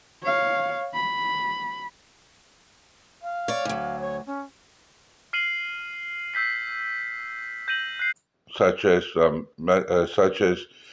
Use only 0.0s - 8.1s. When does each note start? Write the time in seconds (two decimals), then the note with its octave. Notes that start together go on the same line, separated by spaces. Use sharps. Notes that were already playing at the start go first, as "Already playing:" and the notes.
0.23 C#5 F5
0.94 B5
3.22 F5
3.48 C#5 D5
3.65 D2 F#3
4.00 C#5
4.26 C#4
5.33 F6 C7 D#7 F#7
6.34 E6 G6 B6 C7
7.68 G6 A#6 D#7 F#7
7.99 F#6 C7